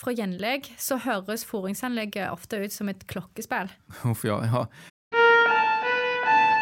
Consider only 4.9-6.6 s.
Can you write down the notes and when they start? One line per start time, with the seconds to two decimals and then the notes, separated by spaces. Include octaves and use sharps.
5.14 A#4
5.48 A5
5.85 B4
6.25 A5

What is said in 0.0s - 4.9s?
fra gjenlegg, så høres fôringsanlegget ofte ut som et klokkespill. Uff, ja, ja.